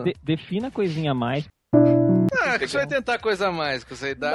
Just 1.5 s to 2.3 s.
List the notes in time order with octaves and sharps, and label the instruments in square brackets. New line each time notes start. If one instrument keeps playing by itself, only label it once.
[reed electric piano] B2 [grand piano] D4 E4
[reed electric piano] F#3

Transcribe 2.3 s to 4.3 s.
Ah, que você vai tentar coisa a mais com essa idade.